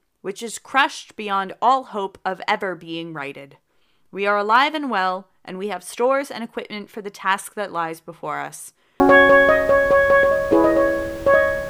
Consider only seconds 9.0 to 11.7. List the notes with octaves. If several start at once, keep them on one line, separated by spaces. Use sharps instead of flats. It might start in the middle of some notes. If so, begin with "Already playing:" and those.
Already playing: C#4 F#4
C#5
C#5
D#5
C#5
C#5
C#5
C#5
D#5
E4 G#4 B4 C#5
D#5
C#5
C#5
D#5